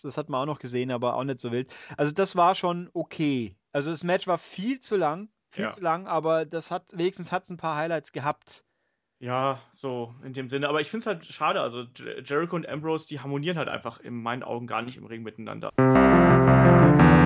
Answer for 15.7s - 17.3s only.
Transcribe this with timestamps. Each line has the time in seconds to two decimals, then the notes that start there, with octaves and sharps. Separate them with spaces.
15.78 C3
15.95 C2
16.13 F3
16.30 C3
16.47 C2
16.65 F3
16.82 D3
16.99 E2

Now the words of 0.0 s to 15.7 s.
Das hat man auch noch gesehen, aber auch nicht so wild. Also das war schon okay. Also das Match war viel zu lang, viel zu lang, aber das hat wenigstens hat's ein paar Highlights gehabt. Ja, so in dem Sinne. Aber ich finde es halt schade. Also Jericho und Ambrose, die harmonieren halt einfach in meinen Augen gar nicht im Ring miteinander.